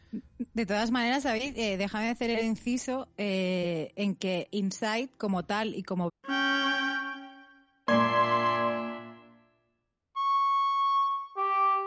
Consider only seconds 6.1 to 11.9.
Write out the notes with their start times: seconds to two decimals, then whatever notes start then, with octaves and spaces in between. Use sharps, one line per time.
6.26 C#4 G5
7.88 A#2 A#3 D4 D5 E5 C6 G#6
10.17 C#6
11.37 G4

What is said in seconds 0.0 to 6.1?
De todas maneras, David, déjame hacer el inciso en que insight como tal y como